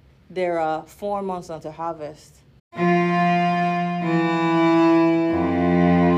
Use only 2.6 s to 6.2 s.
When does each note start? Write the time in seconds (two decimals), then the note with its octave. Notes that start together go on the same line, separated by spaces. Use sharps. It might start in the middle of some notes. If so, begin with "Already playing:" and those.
2.76 F3 F4
4.03 E3 E4
5.30 F2 F3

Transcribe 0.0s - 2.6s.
there are four months unto harvest?